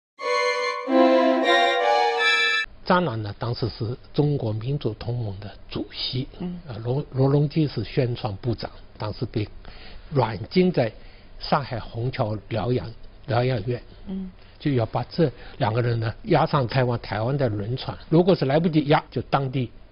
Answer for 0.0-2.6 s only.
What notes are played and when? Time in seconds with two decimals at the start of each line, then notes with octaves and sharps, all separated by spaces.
0.24 B4 D5 C6 C#6 C7
0.87 C4 E4 F4
1.44 F4 B4 C#5 F5 G5 A#6
1.80 A#4 D5 F#5 G#5
2.20 E6 G#6 A6 D7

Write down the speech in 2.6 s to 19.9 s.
张澜呢，当时是中国民主同盟的主席，嗯，啊罗罗隆基是宣传部长，当时被软禁在上海虹桥疗养疗养院，嗯，就要把这两个人呢押上台湾台湾的轮船，如果是来不及押，就当地